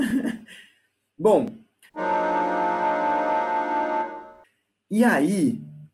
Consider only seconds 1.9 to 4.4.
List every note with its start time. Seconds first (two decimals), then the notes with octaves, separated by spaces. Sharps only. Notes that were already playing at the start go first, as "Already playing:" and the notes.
1.96 F3 F#3 G#3 A#3 D4 D#4